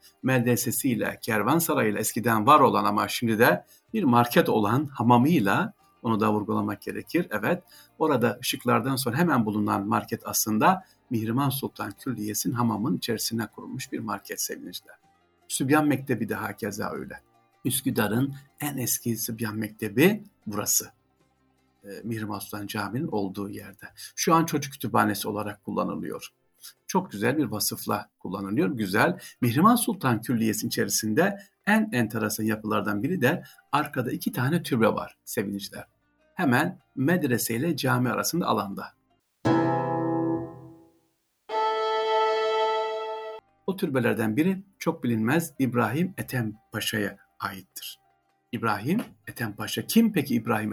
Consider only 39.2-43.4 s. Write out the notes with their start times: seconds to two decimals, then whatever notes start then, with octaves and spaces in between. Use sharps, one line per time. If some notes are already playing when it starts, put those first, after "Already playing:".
39.45 E2 C3 B3 E4 G#5
41.50 A4 E5